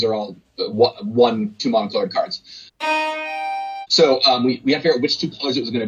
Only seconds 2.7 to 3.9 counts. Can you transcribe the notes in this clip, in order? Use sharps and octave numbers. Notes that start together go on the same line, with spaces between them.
D#4
G5